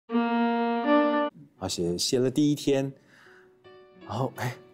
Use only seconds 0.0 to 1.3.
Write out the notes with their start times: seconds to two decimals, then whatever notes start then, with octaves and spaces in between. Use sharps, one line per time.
0.10 A#3
0.86 D4